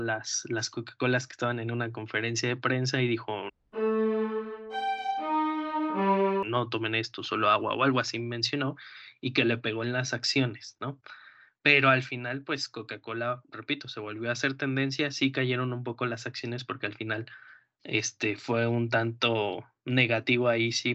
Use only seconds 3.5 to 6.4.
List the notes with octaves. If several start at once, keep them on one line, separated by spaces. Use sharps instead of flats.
A3
G5
D#4
G3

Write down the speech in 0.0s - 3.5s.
las, las Coca-Colas que estaban en una conferencia de prensa y dijo,